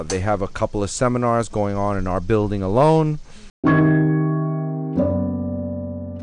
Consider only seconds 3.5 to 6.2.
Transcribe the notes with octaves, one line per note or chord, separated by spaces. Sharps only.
C3 D#3 C#6 G#6
F#1 B3 D5